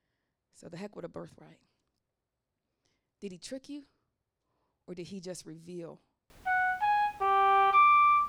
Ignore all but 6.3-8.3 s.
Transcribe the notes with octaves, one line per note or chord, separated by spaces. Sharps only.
F#5
G#5
G4
D6